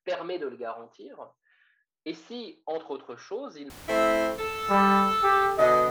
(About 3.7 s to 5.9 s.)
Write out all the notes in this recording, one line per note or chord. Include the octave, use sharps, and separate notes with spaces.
A3 C4 E4
A4
G3
G4
B2 D3 D#5